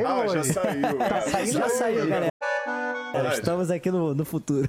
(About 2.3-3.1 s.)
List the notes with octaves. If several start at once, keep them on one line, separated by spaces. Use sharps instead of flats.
B4 C#5 D5 G#5 A5
B3 D4 B4
F#5 C#6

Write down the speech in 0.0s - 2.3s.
hoje, Ah, já hoje. saiu. é. saindo Já saiu, galera.